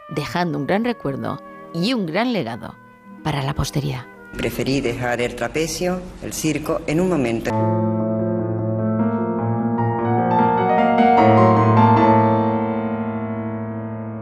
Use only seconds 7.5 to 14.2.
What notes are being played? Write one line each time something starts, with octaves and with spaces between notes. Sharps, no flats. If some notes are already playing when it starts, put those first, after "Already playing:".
Already playing: A2 A5
F3
A3
A2
F3
A2
A2
A3
A#3
F3
A#2
A#3
A#2 A#5
A#2
F#5
F3
A5
A#3
F#3 F#5
D#5
A#3 F5
A#3 F#5
A2 A#5
F#3 C6
A2 C6
A#3 A5
A2 A5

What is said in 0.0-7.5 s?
dejando un gran recuerdo y un gran legado para la posteridad. Preferí dejar el trapecio, el circo, en un momento